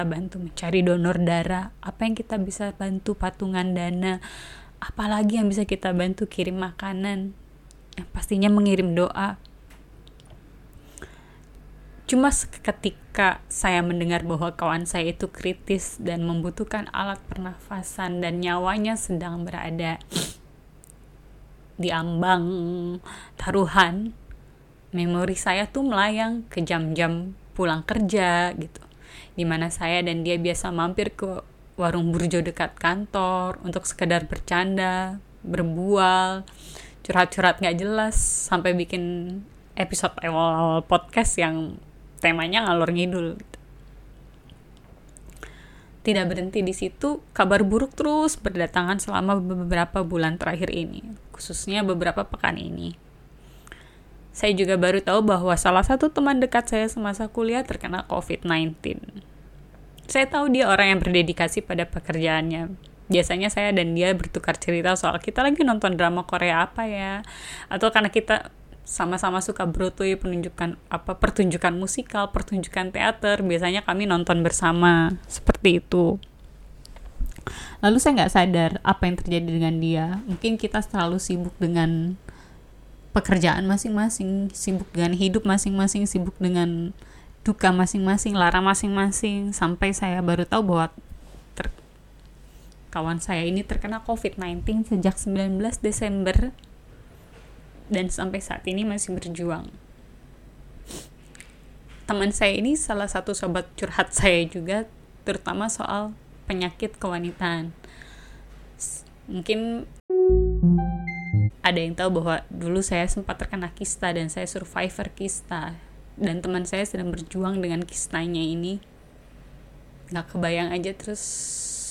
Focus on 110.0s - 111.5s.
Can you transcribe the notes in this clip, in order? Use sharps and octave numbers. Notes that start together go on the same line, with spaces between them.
F#4
A1
F3
G5
C7
G#2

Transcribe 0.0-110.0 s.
bantu? Mencari donor darah. Apa yang kita bisa bantu? Patungan dana. Apalagi yang bisa kita bantu? Kirim makanan. Yang pastinya mengirim doa. Cuma ketika saya mendengar bahwa kawan saya itu kritis dan membutuhkan alat pernafasan dan nyawanya sedang berada di ambang taruhan, memori saya tuh melayang ke jam-jam pulang kerja gitu. Di mana saya dan dia biasa mampir ke warung burjo dekat kantor untuk sekedar bercanda, berbual, curhat-curhat gak jelas, sampai bikin episode awal-awal podcast yang temanya ngalor ngidul gitu. Tidak berhenti di situ, kabar buruk terus berdatangan selama beberapa bulan terakhir ini, khususnya beberapa pekan ini. Saya juga baru tahu bahwa salah satu teman dekat saya semasa kuliah terkena COVID-19. Saya tahu dia orang yang berdedikasi pada pekerjaannya. Biasanya saya dan dia bertukar cerita soal kita lagi nonton drama Korea apa ya, atau karena kita sama-sama suka Broadway penunjukan apa pertunjukan musikal pertunjukan teater biasanya kami nonton bersama. Seperti itu. Lalu saya nggak sadar apa yang terjadi dengan dia. Mungkin kita selalu sibuk dengan pekerjaan masing-masing sibuk dengan hidup masing-masing sibuk dengan duka masing-masing lara masing-masing. Sampai saya baru tahu bahwa kawan saya ini terkena COVID-19 sejak 19 Desember dan sampai saat ini masih berjuang. Teman saya ini salah satu sobat curhat saya juga, terutama soal penyakit kewanitaan. Mungkin